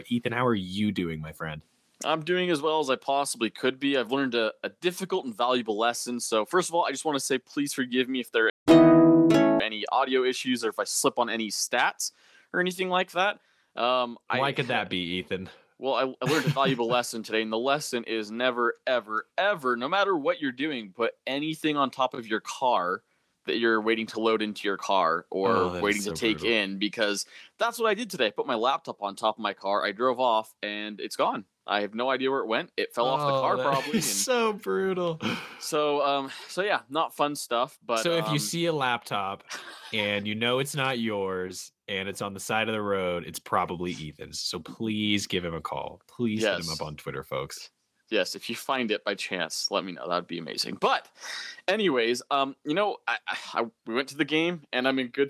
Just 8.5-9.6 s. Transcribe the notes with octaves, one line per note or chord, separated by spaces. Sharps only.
D#3 E3 B3 D#5
A3 C#4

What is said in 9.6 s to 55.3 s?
any audio issues or if I slip on any stats or anything like that. Um, Why I, could that be, Ethan? Well, I, I learned a valuable lesson today, and the lesson is never, ever, ever, no matter what you're doing, put anything on top of your car that you're waiting to load into your car or oh, waiting so to take brutal. in because that's what I did today. I put my laptop on top of my car. I drove off and it's gone. I have no idea where it went. It fell oh, off the oh, car probably. And so brutal. So um so yeah, not fun stuff. But so if um, you see a laptop and you know it's not yours and it's on the side of the road, it's probably Ethan's. So please give him a call. Please yes. hit him up on Twitter, folks. Yes, if you find it by chance, let me know. That'd be amazing. But, anyways, um, you know, I, I we went to the game and I'm in good